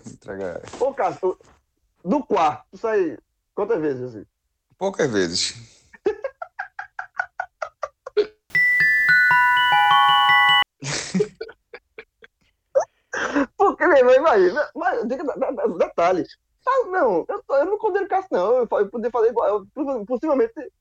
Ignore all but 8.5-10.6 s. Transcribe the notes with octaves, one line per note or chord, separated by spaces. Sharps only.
B6
A6
F#6
B5
F#7
G#5
C#6
F#7
B6
F#7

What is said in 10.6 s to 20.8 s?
Porque, meu irmão, imagina, mas, diga- da- da- da- detalhe. Ah, não, eu, tô- eu não condeno Cássio, não. Eu, eu poderia fazer igual, eu possi- possivelmente